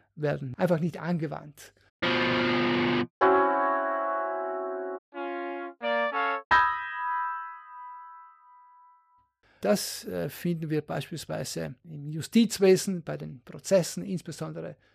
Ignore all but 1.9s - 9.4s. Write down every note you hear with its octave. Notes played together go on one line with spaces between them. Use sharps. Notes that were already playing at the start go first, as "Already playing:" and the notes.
B2 F3
C4 C#4 E4 F#4
C#4 F4
A#3 D5
C#4 A4 C#5 F5
B5 D#6 E6 G6 G#6 A#6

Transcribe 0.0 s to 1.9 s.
werden einfach nicht angewandt.